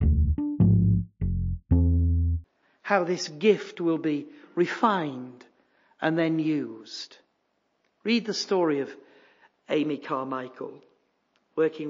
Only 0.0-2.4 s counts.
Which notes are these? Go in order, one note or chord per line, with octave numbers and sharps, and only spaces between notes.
E1 D2
D4
A1 G#2 F3
F1
E2 C4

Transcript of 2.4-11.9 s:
how this gift will be refined and then used. Read the story of Amy Carmichael working